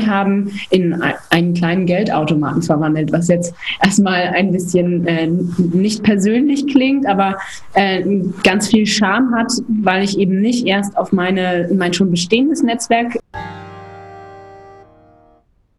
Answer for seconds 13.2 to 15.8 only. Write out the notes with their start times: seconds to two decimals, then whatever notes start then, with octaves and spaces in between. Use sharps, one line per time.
13.34 G2 A#2 D#3 F3 G4 G#5 A5 G#6